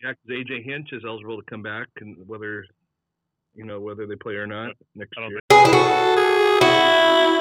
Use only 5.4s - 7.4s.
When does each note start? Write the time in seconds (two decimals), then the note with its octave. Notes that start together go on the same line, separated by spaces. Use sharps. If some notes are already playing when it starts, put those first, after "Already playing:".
5.50 G#4 B4
5.65 E4
5.73 F#4 A4
6.17 G#4
6.61 E4 F#4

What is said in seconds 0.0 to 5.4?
Yeah, 'cause AJ Hinch is eligible to come back, and whether you know whether they play or not next I don't year.